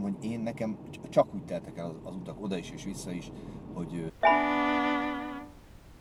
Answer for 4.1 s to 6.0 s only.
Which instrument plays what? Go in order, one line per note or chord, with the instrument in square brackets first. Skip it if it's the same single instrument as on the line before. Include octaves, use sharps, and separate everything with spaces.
[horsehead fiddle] B3 D4 [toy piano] E5 G#5 B5